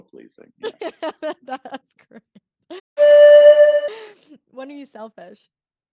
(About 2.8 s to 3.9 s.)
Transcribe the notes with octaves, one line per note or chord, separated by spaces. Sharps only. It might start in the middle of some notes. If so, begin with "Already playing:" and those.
D5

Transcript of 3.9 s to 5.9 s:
when are you selfish